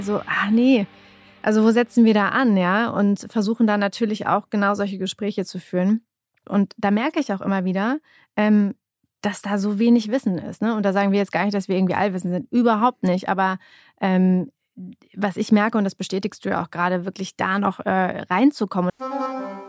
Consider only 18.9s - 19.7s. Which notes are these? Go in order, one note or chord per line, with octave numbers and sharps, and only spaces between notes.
C4
C#4
C4
G3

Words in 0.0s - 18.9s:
so, ah nee, also wo setzen wir da an, ja? Und versuchen da natürlich auch genau solche Gespräche zu führen. Und da merke ich auch immer wieder, ähm, dass da so wenig Wissen ist. Ne? Und da sagen wir jetzt gar nicht, dass wir irgendwie allwissend sind. Überhaupt nicht. Aber ähm, was ich merke, und das bestätigst du ja auch gerade, wirklich da noch äh, reinzukommen